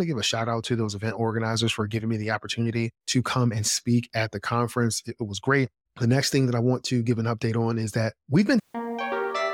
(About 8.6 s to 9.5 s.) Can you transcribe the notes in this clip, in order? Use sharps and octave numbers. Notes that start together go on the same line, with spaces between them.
A#3
C#5 G5
G4 A#4
D5 E5 A6 B6 C7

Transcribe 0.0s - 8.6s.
to give a shout out to those event organizers for giving me the opportunity to come and speak at the conference. It, was great. The next thing that I want to give an update on is that we've been